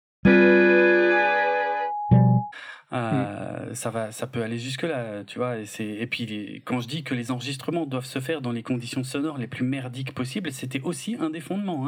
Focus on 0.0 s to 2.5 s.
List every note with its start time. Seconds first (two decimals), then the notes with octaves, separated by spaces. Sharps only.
0.25 G3 C4 D4 F4 G#4 B4
1.11 G#5
2.11 B2 F3 G3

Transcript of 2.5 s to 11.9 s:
Euh, ça va, ça peut aller jusque là, tu vois. Et c'est et puis quand je dis que les enregistrements doivent se faire dans les conditions sonores les plus merdiques possibles, c'était aussi un des fondements.